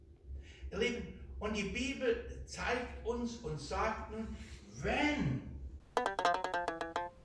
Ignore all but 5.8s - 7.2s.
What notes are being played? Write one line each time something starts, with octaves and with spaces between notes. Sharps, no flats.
B3
G3
F#3
F3
F#3
F#3
F3
E3
E3
F3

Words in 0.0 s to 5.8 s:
Ihr Lieben, und die Bibel zeigt uns und sagt nun, wenn,